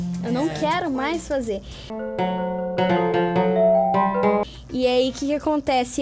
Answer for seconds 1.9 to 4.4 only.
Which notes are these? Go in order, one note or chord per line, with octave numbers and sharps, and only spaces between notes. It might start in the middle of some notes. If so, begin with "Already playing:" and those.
Already playing: A3
C5
F#3 C5
C5
C5
F#3 C5
F3
A4
F3 C5
F#3 A4
E5
G5
G3 C6
B4
G#3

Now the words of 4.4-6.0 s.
E aí, o que, que acontece?